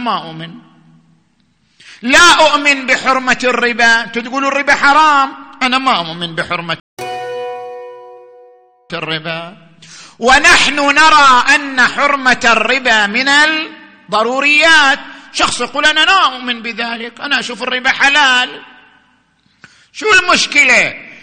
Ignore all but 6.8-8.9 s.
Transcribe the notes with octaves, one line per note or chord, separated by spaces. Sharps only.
F#4 B4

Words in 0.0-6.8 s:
ما أؤمن. لا أؤمن بحرمة الربا. تقول الربا حرام. أنا ما أؤمن بحرمة